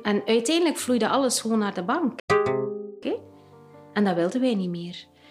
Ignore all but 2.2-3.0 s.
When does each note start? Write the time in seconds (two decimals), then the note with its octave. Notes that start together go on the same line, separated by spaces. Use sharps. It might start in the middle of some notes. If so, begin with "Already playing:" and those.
2.30 G#3 G4
2.46 C3